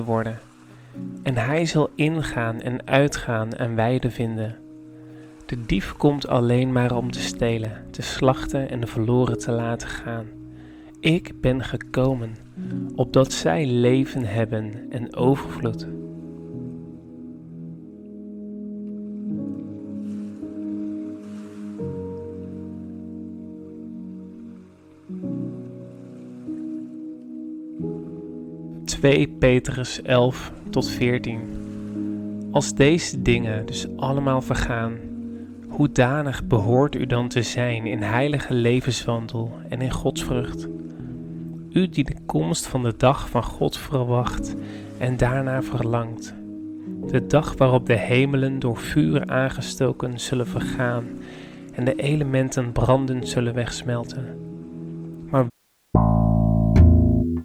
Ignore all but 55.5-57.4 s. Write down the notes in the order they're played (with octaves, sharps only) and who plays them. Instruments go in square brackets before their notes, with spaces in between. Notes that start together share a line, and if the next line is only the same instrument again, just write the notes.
[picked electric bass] A1
[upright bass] E2 F4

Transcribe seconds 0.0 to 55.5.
worden. En hij zal ingaan en uitgaan en weide vinden. De dief komt alleen maar om te stelen, te slachten en de verloren te laten gaan. Ik ben gekomen, opdat zij leven hebben en overvloed. ...2 Petrus 11 tot 14. Als deze dingen dus allemaal vergaan... ...hoedanig behoort u dan te zijn in heilige levenswandel en in godsvrucht? U die de komst van de dag van God verwacht en daarna verlangt. De dag waarop de hemelen door vuur aangestoken zullen vergaan en de elementen brandend zullen wegsmelten. Maar